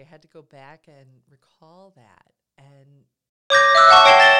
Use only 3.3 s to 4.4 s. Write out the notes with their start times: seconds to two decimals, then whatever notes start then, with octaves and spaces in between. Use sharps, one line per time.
3.50 C#5 D6 G6 A#6
3.75 E5 D6 E6 F#6
3.90 F#5 A5 C#6
4.05 C#5 G5 A#6 C7 E7 G7
4.20 A6 E7 G7